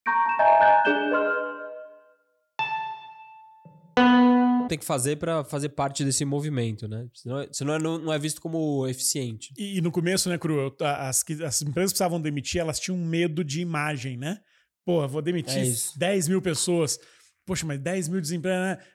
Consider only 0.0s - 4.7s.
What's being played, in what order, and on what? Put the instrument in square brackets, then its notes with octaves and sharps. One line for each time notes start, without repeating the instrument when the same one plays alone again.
[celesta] A#5 C#6 G6 A#6 D7
A5 E7
D#5 E5 G#5 A#5 G6 A6
D#5 G#5 A#5 F#6 G6 A6
D4 G#4 D5 G6 E7 G7
B4 D#5 C6 F6
[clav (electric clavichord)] A5
B3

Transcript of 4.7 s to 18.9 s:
tem que fazer para fazer parte desse movimento, né? Senão, senão não, não é visto como eficiente. E, e no começo, né, Cru, as, as empresas que precisavam demitir, elas tinham medo de imagem, né? Pô, vou demitir É isso. 10 mil pessoas. Poxa, mas 10 mil desempregados, né?